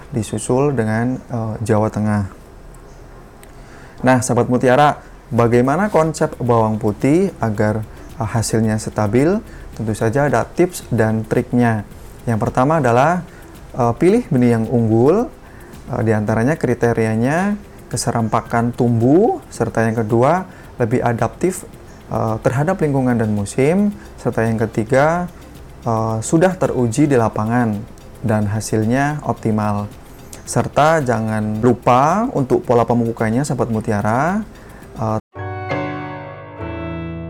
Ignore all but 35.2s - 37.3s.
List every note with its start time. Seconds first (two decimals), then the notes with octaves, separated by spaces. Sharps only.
35.35 G2 A#2 F#4 F#5 G#6
35.69 G1 C#5 C6 C7 E7
36.58 E2 A2 E4